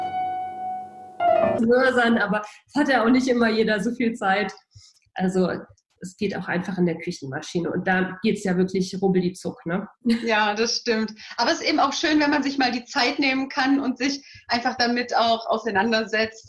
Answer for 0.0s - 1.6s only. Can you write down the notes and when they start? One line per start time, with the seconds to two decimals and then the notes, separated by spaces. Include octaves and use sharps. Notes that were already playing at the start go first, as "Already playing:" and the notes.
Already playing: F#5
1.20 F5
1.28 E5
1.35 D#5
1.42 A#2 F#3 D5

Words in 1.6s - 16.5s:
Mörsern, aber es hat ja auch nicht immer jeder so viel Zeit. Also es geht auch einfach in der Küchenmaschine. Und da geht es ja wirklich rubbelizuck, ne? Ja, das stimmt. Aber es ist eben auch schön, wenn man sich mal die Zeit nehmen kann und sich einfach damit auch auseinandersetzt